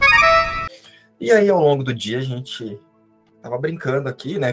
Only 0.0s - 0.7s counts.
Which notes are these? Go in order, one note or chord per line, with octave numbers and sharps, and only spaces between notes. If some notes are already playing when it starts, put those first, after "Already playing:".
C#5
D#6
A#5
D6
E5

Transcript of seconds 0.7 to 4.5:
E aí, ao longo do dia, a gente tava brincando aqui, né?